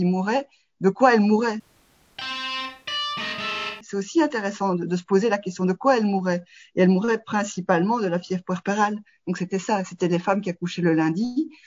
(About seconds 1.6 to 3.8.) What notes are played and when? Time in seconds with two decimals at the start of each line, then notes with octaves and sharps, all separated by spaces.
2.19 C5 G5
2.88 D5
3.18 A3 D#5
3.38 G#3 A4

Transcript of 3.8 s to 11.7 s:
C'est aussi intéressant de, se poser la question de quoi elle mourrait. Et elle mourrait principalement de la fièvre puerpérale. Donc c'était ça, c'était des femmes qui accouchaient le lundi,